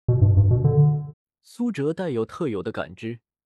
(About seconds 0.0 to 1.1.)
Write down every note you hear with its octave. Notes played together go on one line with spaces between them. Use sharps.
B2
G2
G2
B2
D3